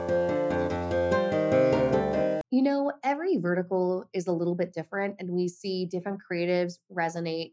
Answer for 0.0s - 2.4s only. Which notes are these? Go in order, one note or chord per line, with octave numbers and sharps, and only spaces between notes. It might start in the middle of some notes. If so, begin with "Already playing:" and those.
Already playing: F2 D5
F3
D3
F2
F2
F3
G3 C5
D#3
C3
D2 A#4
G3 A4
D#3 C4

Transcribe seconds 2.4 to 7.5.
You know, every vertical is a little bit different, and we see different creatives resonate